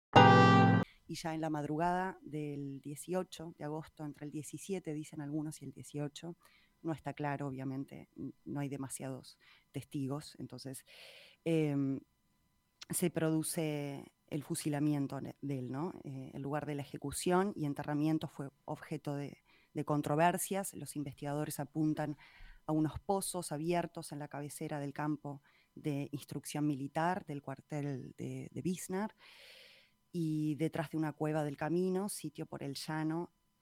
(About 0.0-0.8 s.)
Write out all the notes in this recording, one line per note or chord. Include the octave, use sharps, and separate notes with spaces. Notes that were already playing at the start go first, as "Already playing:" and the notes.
A2 C3 F3 G4 G#4 B4 G5 A#5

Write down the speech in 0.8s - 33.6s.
Y ya en la madrugada del 18 de agosto, entre el 17, dicen algunos, y el 18, no está claro, obviamente, no hay demasiados testigos, entonces em, se produce el fusilamiento de él, ¿no? Eh, el lugar de la ejecución y enterramiento fue objeto de, controversias. Los investigadores apuntan a unos pozos abiertos en la cabecera del campo de instrucción militar del cuartel de, de y detrás de una cueva del camino, sitio por el llano